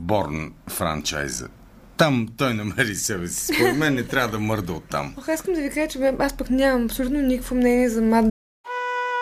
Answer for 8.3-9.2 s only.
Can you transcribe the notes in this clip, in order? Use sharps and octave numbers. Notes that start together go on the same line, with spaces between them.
B4